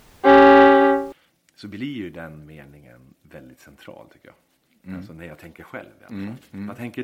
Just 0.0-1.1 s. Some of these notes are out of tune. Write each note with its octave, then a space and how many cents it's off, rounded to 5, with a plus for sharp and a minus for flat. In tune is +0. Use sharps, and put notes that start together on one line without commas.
C#4 +0 G4 +0